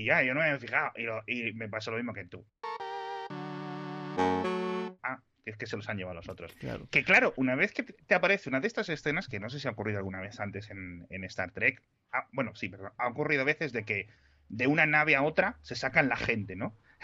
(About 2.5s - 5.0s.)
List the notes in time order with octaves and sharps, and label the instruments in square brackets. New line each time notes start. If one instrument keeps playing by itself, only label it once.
[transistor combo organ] A4 A#4 C#6
G4 A#4
D3 F#3
[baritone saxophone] F#2 [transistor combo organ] A3
[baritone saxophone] F#3